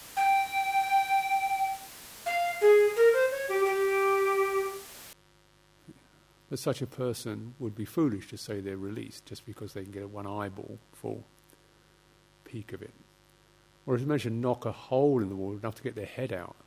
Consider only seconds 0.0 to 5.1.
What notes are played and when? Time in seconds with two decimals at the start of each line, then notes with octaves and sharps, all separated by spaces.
0.17 G5
2.26 F5
2.61 G#4
2.96 A#4
3.14 C5
3.31 C#5
3.49 G4
3.66 G4